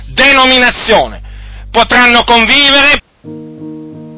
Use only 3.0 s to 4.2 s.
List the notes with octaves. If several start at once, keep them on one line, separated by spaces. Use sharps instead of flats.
D#3 A#3 D#4
D#3 A#3 D#4
D#3 A#3 D#4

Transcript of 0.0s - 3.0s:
denominazione potranno convivere,